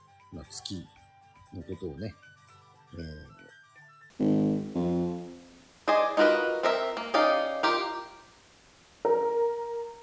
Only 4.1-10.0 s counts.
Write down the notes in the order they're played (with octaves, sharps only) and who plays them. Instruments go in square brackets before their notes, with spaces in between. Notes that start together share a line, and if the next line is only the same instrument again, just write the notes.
[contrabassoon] G#1
F2
[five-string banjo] G#4 C5 D5 D#5 G#5
D#4 F4 F#4 A#4 B4
C4 A#4 E5
A#3
C#4 D#4 G4 D5 F5
F4 G4 A#4
[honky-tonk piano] A#4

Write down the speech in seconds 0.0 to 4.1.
まあ、月のことをね、えー、